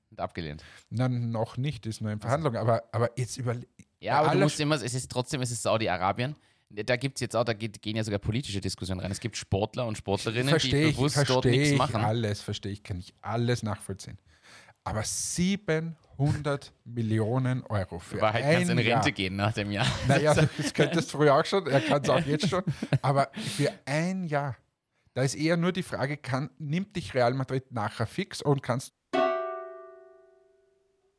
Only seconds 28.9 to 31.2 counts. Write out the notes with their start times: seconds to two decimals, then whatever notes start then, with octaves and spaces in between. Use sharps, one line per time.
29.13 F#4 G4 E5 F#5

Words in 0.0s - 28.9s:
Und abgelehnt. Nein, noch nicht, ist nur in Verhandlung. Also. Aber, aber jetzt über. Ja, aber du musst immer, es ist trotzdem, es ist Saudi-Arabien. Da gibt es jetzt auch, da geht, gehen ja sogar politische Diskussionen rein. Es gibt Sportler und Sportlerinnen, versteh die bewusst ich, dort nichts machen. Alles verstehe ich, kann ich alles nachvollziehen. Aber 700 Millionen Euro für Wahrheit ein kannst in Rente Jahr. gehen nach dem Jahr. Naja, das könntest du früher auch schon, er kann es auch jetzt schon. Aber für ein Jahr da ist eher nur die Frage, kann, nimmt dich Real Madrid nachher fix und kannst